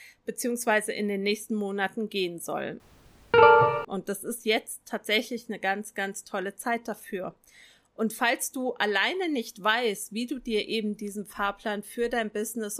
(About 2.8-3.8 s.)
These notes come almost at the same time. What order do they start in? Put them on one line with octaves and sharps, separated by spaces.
A#4 A4 D5